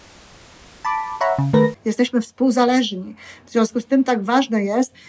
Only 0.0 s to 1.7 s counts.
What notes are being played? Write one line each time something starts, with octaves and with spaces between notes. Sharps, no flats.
A5 B5 D6
C#5 E5 F#5 A#5 B5
C#3
D#3 A3 A#4 B4 A#6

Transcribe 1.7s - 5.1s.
Jesteśmy współzależni. W związku z tym tak ważne jest,